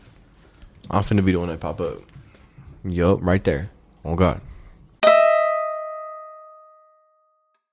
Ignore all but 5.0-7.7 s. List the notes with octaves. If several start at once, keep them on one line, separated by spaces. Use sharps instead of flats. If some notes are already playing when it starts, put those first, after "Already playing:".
D#5 E5